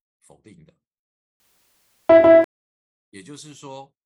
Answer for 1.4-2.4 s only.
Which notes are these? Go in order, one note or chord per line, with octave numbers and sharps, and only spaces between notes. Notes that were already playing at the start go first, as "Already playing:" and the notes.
E4
E4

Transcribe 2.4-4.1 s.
也就是说。